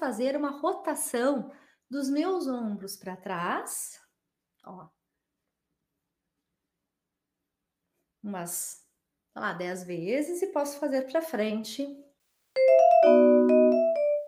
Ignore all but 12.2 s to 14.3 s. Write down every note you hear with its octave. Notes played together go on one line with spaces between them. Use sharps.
C5
E5
F5
E5
B3 D#4 F#4 D5
D#5
E5
D5